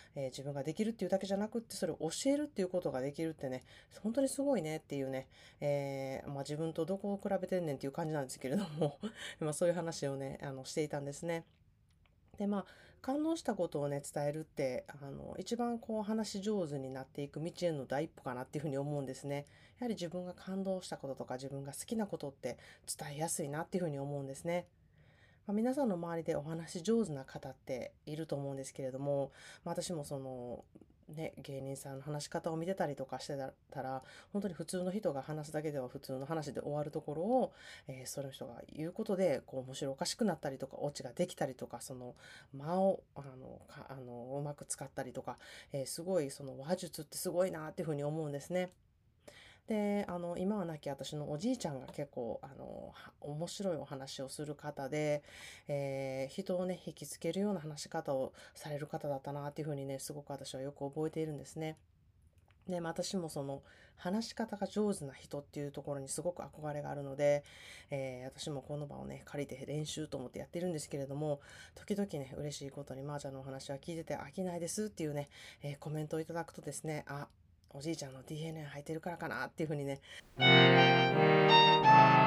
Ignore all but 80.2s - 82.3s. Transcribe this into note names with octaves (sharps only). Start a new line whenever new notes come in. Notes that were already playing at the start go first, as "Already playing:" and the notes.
C3 F3 A#3 F#5
G5
D#3 G3 A#3
A#5
C3 D#3 F#3 A3 A5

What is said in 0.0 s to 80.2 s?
えー、自分ができるっていうだけじゃなくって、それを教えるっていうことができるってね、本当にすごいねっていうね、えー、まあ自分とどこを比べてんねんっていう感じなんですけれどもまあそういう話をね、あの、していたんですね。で、まあ、感動したことをね、伝えるって、あの、一番こう話し上手になっていく道への第一歩かなっていうふうに思うんですね。やはり自分が感動したこととか自分が好きなことって伝えやすいなっていうふうに思うんですね。まあ、皆さんの周りでお話上手な方っていると思うんですけれども、まあ、私もその、ね、芸人さんの話し方を見てたりとかしてたら、本当に普通の人が話すだけでは普通の話で終わるところを、えー、その人が言うことで、こう、面白おかしくなったりとか、オチができたりとか、その間を、あの、かあのうまく使ったりとか、えー、すごい、その話術ってすごいなっていうふうに思うんですね。で、あの、今は亡き私のおじいちゃんが結構、あの、面白いお話をする方で、えー、人をね、引きつけるような話し方をされる方だったなっていうふうにね、すごく私はよく覚えているんですね。で、私もその話し方が上手な人っていうところにすごく憧れがあるので、えー、私もこの場をね、借りて練習と思ってやってるんですけれども、時々ね、嬉しいことに、まーちゃんのお話は聞いてて飽きないですっていうね、えー、コメントをいただくとですね、あ、おじいちゃんの DNA 入ってるからかなっていうふうにね、